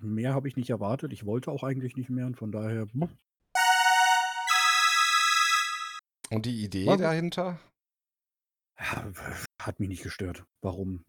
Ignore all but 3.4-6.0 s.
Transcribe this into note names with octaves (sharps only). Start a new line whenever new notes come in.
F#5 A#5 F#6
D#6 E6 G#6 B6